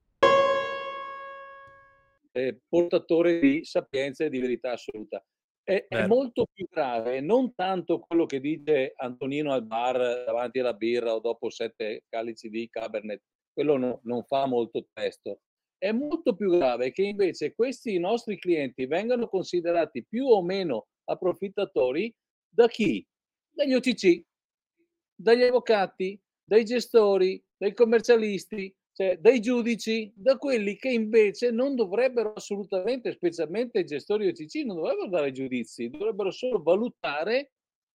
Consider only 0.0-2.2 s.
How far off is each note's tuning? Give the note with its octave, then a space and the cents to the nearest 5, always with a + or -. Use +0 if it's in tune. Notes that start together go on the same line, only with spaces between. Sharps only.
C#5 -15 C6 -10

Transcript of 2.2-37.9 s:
eh, portatore di sapienza e di verità assoluta. È, è, molto più grave, non tanto quello che dice Antonino al bar davanti alla birra o dopo sette calici di Cabernet, quello no, non fa molto testo. È molto più grave che invece questi nostri clienti vengano considerati più o meno approfittatori da chi? Dagli OTC, dagli avvocati, dai gestori, dai commercialisti, cioè dai giudici, da quelli che invece non dovrebbero assolutamente, specialmente i gestori OCC, non dovrebbero dare giudizi, dovrebbero solo valutare